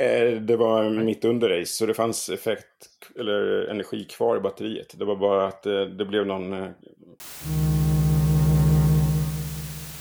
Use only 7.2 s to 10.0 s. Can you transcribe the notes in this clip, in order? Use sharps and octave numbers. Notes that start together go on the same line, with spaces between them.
C#2 D#3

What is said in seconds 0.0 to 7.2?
det var mitt under race så det fanns effekt eller energi kvar i batteriet. Det var bara att eh, det blev någon, eh,